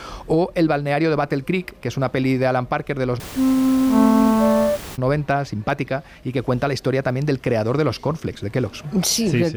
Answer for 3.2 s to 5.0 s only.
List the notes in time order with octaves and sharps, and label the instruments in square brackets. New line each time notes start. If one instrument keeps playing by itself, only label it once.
[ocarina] C4
[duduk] A3
[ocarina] D5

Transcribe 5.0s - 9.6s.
90, simpática, y que cuenta la historia también del creador de los cornflakes, de Kellogg's. Sí, Sí, que, sí.